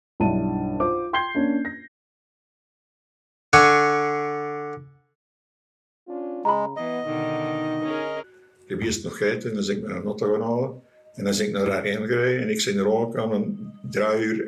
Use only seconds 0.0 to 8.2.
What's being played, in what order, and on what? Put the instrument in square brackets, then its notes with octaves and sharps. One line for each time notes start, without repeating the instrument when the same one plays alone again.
[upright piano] B1 G2 D4 E4 A5 D#7
F4 C5 D6
G5 C6 G6 G#6 C7 G7
A#3 C#4 D4
A#6
[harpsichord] D3 D4 G#5 C#6
[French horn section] C#4 D4 F4
[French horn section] C#3 [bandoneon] G#3 [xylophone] A#5 B5
[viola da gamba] E3 [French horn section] B3 [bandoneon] D#5
[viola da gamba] B2 D3 D#3 [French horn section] D#4
[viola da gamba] C#4 G#4 A#4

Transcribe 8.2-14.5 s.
Ik heb eerst nog gegeten en dan ben ik mijn auto gaan halen. En dan ben ik naar Arjen gereden en ik ben er ook aan een draaiuur